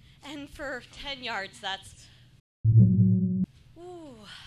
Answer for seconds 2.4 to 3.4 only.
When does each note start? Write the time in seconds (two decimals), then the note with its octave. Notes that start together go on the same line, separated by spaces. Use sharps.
2.65 A2
2.72 A#2
2.79 F#3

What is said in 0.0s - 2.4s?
And for 10 yards, that's.